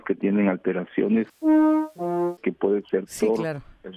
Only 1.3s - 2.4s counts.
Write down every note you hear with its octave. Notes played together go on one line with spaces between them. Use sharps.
D#4
F3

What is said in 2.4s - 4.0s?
que puede ser el